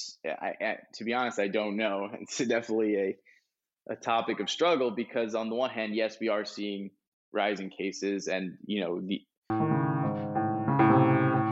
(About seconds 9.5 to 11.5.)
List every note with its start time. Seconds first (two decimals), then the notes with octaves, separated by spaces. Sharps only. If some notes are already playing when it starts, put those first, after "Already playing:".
Already playing: A2
9.60 D#3
9.71 C#3
10.03 G#2
10.35 A2
10.68 C#3
10.79 A2
10.90 C3
11.34 A2